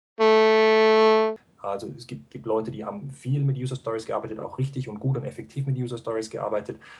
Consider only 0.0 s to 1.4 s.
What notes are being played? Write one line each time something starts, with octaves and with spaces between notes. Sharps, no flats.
A3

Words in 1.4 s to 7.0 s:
Also es gibt, gibt, Leute, die haben viel mit User Stories gearbeitet, auch richtig und gut und effektiv mit User Stories gearbeitet,